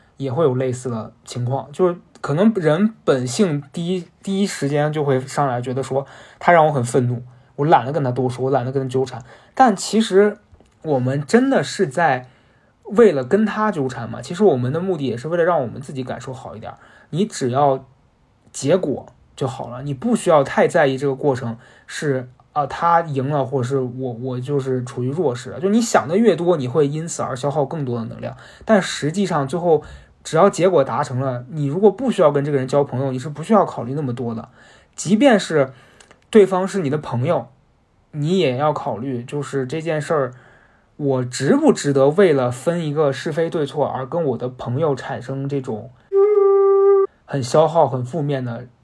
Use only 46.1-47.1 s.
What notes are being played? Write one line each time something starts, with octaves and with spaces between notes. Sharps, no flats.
G4
G#4
G4